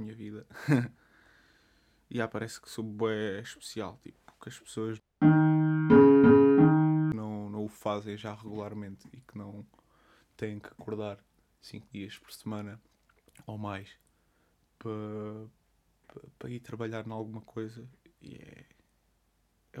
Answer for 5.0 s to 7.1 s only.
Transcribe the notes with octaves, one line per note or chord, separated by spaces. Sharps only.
D#3
C#3
C#3
D#3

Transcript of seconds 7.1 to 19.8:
não, não o fazem já regularmente e que não têm que acordar cinco dias por semana ou mais para, para ir trabalhar em alguma coisa e é, é